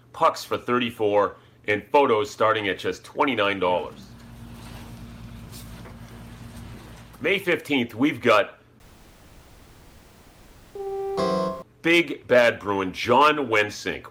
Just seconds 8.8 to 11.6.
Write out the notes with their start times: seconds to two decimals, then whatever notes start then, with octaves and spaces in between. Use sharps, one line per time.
10.76 G4
11.18 F#2 E3 C5